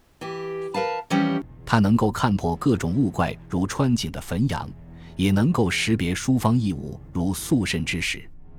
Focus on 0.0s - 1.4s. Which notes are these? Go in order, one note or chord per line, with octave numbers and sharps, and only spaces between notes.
E3 G4
A#4 B4 F5 A5
E3 F3 G3 C4 C#4 G4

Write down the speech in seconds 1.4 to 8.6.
他能够看破各种物怪，如穿井的汾阳，也能够识别书方异物，如素身之石。